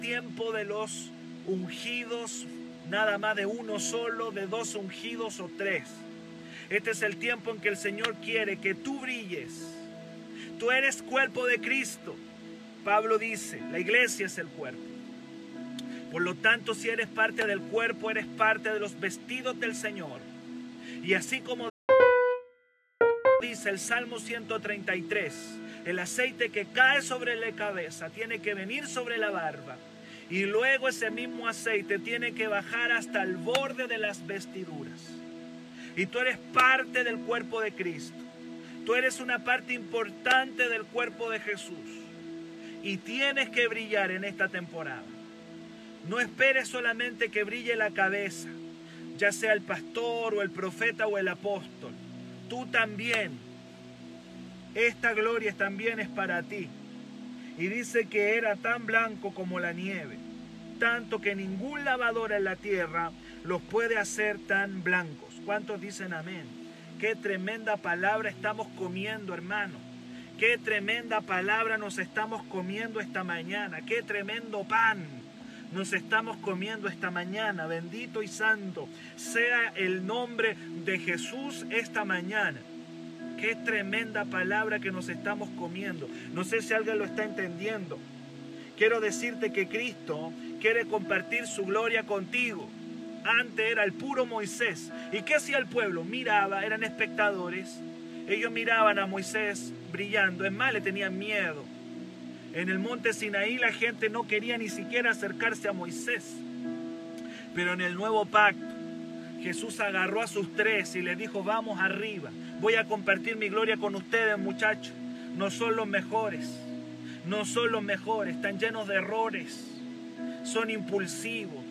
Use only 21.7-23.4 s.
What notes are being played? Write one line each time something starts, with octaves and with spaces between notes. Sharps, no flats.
C5
B4
A#4
C5